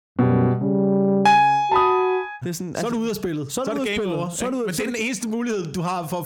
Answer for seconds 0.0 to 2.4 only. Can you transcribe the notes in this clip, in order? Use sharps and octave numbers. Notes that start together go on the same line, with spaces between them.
F#2 B2 G3
C#3 G3
G#5
F#4 A5 B5 D#6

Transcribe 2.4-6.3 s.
Det er sådan, så er du ude af spillet. så er du det ude af spillet. over. Så er du Men så det er er den eneste mulighed, du har for at